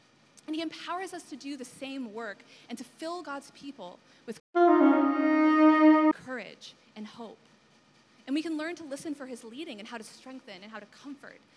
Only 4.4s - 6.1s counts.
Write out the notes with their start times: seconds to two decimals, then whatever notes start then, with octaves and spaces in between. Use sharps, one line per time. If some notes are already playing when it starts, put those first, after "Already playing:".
4.55 F4
4.69 D#4
4.81 C#4
4.93 D#4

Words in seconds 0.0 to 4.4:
And he empowers us to do the same work and to fill God's people with